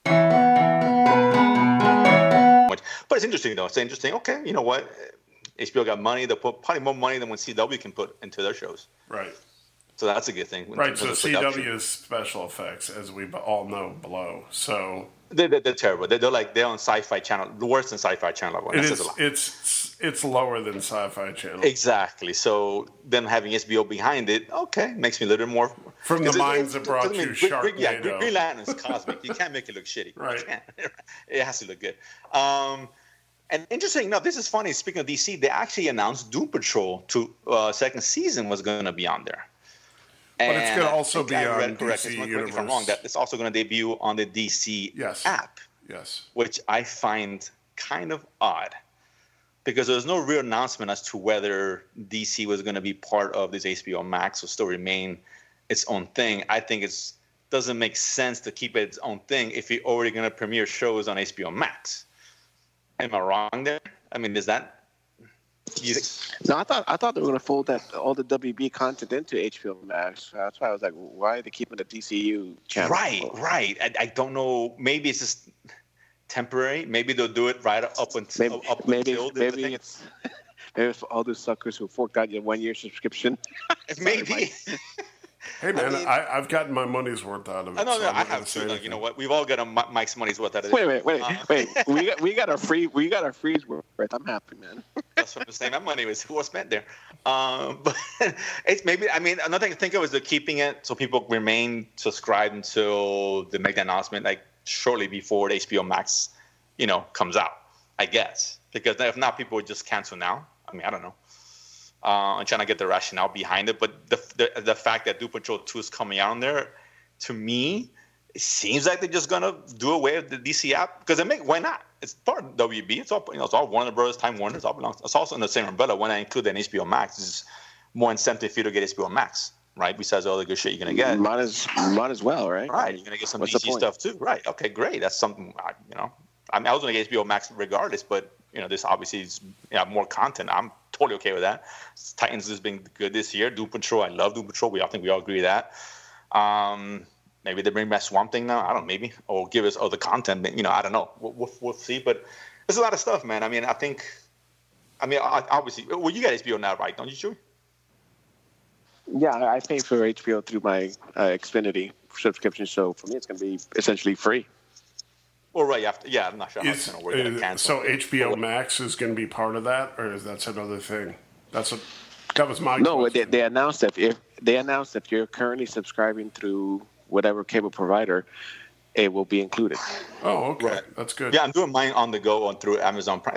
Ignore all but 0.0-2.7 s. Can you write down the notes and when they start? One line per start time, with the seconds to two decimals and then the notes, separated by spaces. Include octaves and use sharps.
0.05 E3 C#5
0.30 B3
0.56 E3
0.81 B3
1.06 B2 B4
1.31 G#3 B3
1.55 B2
1.80 G#3 B3
2.05 E3 C#5
2.31 B3